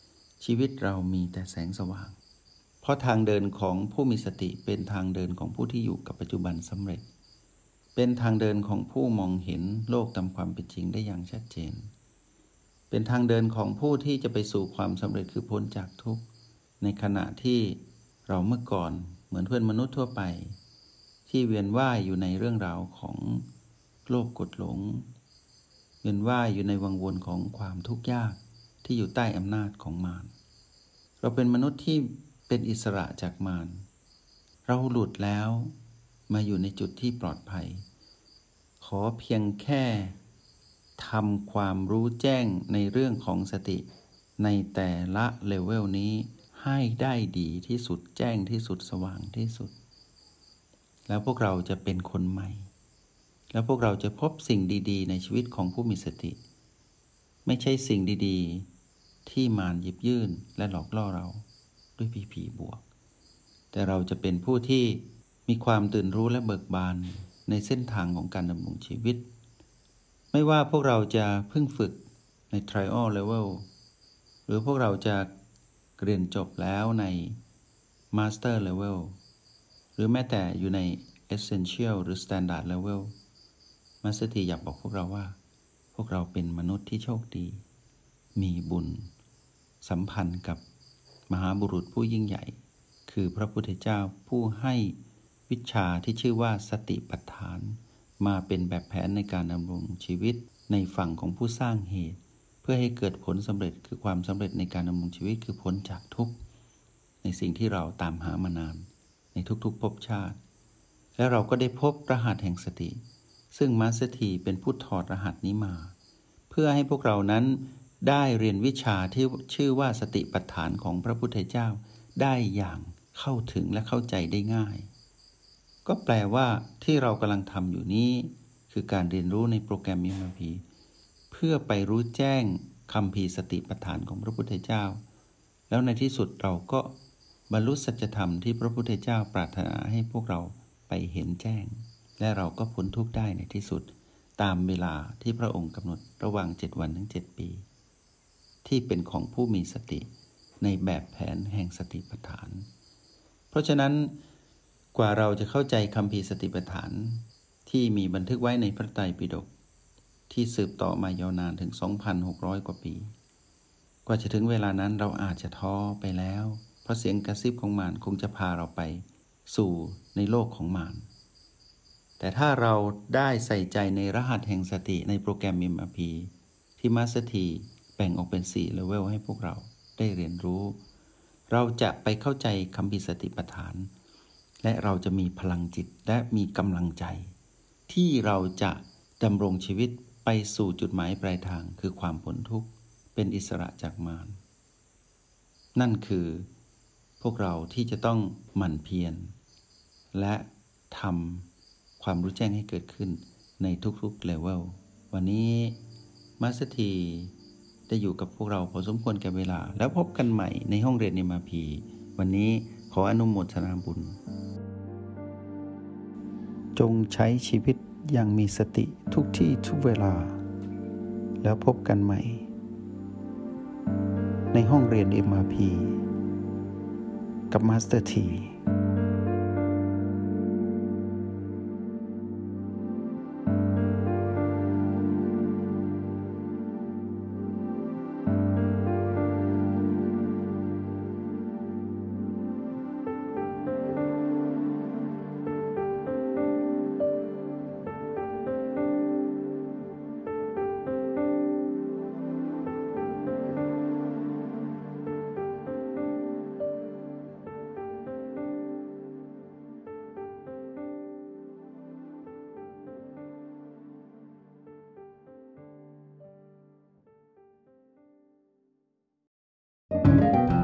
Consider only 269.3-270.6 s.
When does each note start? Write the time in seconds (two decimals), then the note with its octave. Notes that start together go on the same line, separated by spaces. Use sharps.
269.91 D4 D#5
270.05 C2 G#2 D3 C#4 D4 E4
270.18 G3 G#3 D5 F5
270.33 B2 G5
270.47 F1 C2 F2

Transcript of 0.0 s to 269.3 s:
ชีวิตเรามีแต่แสงสว่างราะทางเดินของผู้มีสติเป็นทางเดินของผู้ที่อยู่กับปัจจุบันสำเร็จเป็นทางเดินของผู้มองเห็นโลกตามความเป็นจริงได้อย่างชัดเจนเป็นทางเดินของผู้ที่จะไปสู่ความสำเร็จคือพ้นจากทุกข์ในขณะที่เราเมื่อก่อนเหมือนเพื่อนมนุษย์ทั่วไปที่เวียนว่ายอยู่ในเรื่องราวของโลภกดหลงเวียนว่ายอยู่ในวังวนของความทุกข์ยากที่อยู่ใต้อำนาจของมารเราเป็นมนุษย์ที่เป็นอิสระจากมารเราหลุดแล้วมาอยู่ในจุดที่ปลอดภัยขอเพียงแค่ทำความรู้แจ้งในเรื่องของสติในแต่ละเลเวลนี้ให้ได้ดีที่สุดแจ้งที่สุดสว่างที่สุดแล้วพวกเราจะเป็นคนใหม่แล้วพวกเราจะพบสิ่งดีๆ ในชีวิตของผู้มีสติไม่ใช่สิ่งดีๆ ที่มารหยิบยื่นและหลอกล่อเราด้วยผีผีบวกแต่เราจะเป็นผู้ที่มีความตื่นรู้และเบิกบานในเส้นทางของการดำรงชีวิตไม่ว่าพวกเราจะเพิ่งฝึก ใน trial level หรือพวกเราจะเรียนจบแล้วใน master level หรือแม้แต่อยู่ใน essential หรือ standard level มาสเตอร์ทีอยากบอกพวกเราว่าพวกเราเป็นมนุษย์ที่โชคดีมีบุญสัมพันธ์กับมหาบุรุษผู้ยิ่งใหญ่คือพระพุทธเจ้าผู้ให้วิชาที่ชื่อว่าสติปัฏฐานมาเป็นแบบแผนในการดำรงชีวิตในฝั่งของผู้สร้างเหตุเพื่อให้เกิดผลสำเร็จคือความสำเร็จในการดำรงชีวิตคือพ้นจากทุกข์ในสิ่งที่เราตามหามานานในทุกๆภพชาติแล้วเราก็ได้พบรหัสแห่งสติซึ่งมาสเตีเป็นผู้ถอดรหัสนี้มาเพื่อให้พวกเรานั้นได้เรียนวิชาที่ชื่อว่าสติปัฏฐานของพระพุทธเจ้าได้อย่างเข้าถึงและเข้าใจได้ง่ายก็แปลว่าที่เรากำลังทำอยู่นี้คือการเรียนรู้ในโปรแกรมมิมพีเพื่อไปรู้แจ้งคำพีสติปัฏฐานของพระพุทธเจ้าแล้วในที่สุดเราก็บรรลุสัจธรรมที่พระพุทธเจ้าปรารถนาให้พวกเราไปเห็นแจ้งและเราก็พ้นทุกข์ได้ในที่สุดตามเวลาที่พระองค์กำหนดระหว่างเจ็ดวันถึงเจ็ดปีที่เป็นของผู้มีสติในแบบแผนแห่งสติปัฏฐานเพราะฉะนั้นกว่าเราจะเข้าใจคำพีสติปัฏฐานที่มีบันทึกไว้ในพระไตรปิฎกที่สืบต่อมายาวนานถึง 2,600 กว่าปี กว่าจะถึงเวลานั้นเราอาจจะท้อไปแล้วเพราะเสียงกระซิบของมารคงจะพาเราไปสู่ในโลกของมารแต่ถ้าเราได้ใส่ใจในรหัสแห่งสติในโปรแกรมมิมพีที่มาสถี แบ่งออกเป็น4เลเวลให้พวกเรา ได้เรียนรู้เราจะไปเข้าใจคำพิสติปัฏฐานและเราจะมีพลังจิตและมีกำลังใจที่เราจะดำรงชีวิตไปสู่จุดหมายปลายทางคือความพ้นทุกข์เป็นอิสระจากมารนั่นคือพวกเราที่จะต้องหมั่นเพียรและทำความรู้แจ้งให้เกิดขึ้นใน ทุกๆ level วันนี้มาสเตอร์ที ได้อยู่กับพวกเราพอสมควรแก่เวลา แล้วพบกันใหม่ในห้องเรียนใน MRP วันนี้ขออนุโมทนาบุญจงใช้ชีวิตอย่างมีสติทุกที่ทุกเวลาแล้วพบกันใหม่ ในห้องเรียน MRP กับมาสเตอร์ที